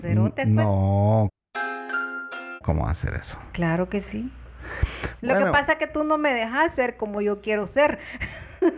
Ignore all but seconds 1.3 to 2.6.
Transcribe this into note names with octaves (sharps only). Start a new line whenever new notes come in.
C4 F4 G#4 G6
G6
F6
C4 F4 F6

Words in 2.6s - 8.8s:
¿cómo hacer eso? Claro que sí. Lo Bueno. que pasa es que tú no me dejas ser como yo quiero ser.